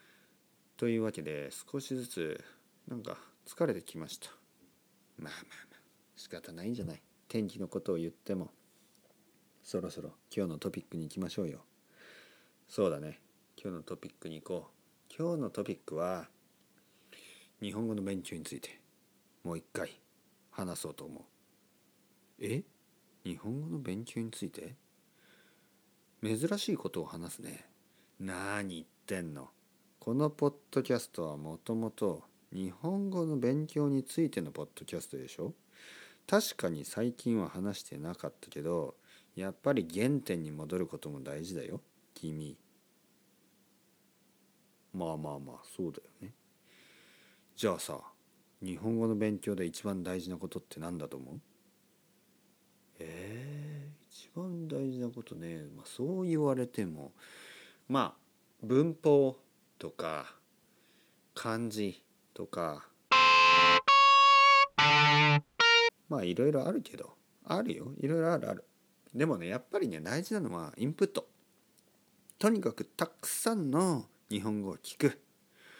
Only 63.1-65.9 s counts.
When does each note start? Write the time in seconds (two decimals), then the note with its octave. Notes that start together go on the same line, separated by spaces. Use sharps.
63.12 A4 C5
63.88 C#5
64.79 D3
65.60 A#4